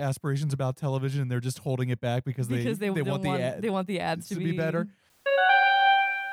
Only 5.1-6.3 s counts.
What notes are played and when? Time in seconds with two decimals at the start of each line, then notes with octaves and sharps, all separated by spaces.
5.26 C#5
5.38 F#5
5.49 G5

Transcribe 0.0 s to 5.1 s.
aspirations about television and they're just holding it back because they because they, they don't want the ad- they want the ads to be better.